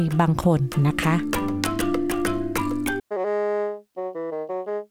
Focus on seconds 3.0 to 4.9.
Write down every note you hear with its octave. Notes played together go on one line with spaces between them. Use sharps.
G#3
F#3
G#3
F#3
E3
D#3
F#3
G#3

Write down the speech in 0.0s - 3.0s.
บางคนนะคะ